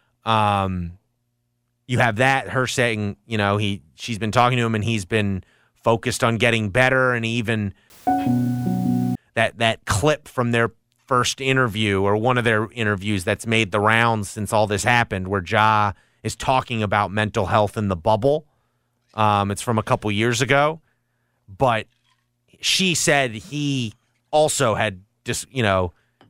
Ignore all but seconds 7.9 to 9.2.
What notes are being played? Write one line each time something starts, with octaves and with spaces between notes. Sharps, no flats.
C#4 F#5
B2
B2
F#3
B2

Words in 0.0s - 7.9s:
um you have that her saying, you know, he she's been talking to him and he's been focused on getting better and even